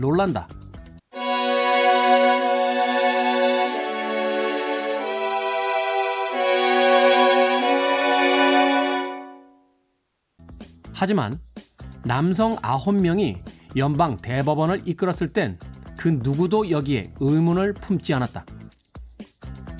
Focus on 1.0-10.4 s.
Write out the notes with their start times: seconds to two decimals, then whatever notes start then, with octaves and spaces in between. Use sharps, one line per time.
1.16 B3 F#4 C#5 F#5
2.45 B3 F#4 C#5 F#5 A5
3.75 A3 D4 F#4 A4 C#5
5.05 G4 B4 E5 G5
6.34 B3 F#4 C#5 G5
7.64 C#4 F#4 B4 D5 F#5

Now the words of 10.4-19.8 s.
하지만 남성 아홉 명이 연방 대법원을 이끌었을 땐그 누구도 여기에 의문을 품지 않았다.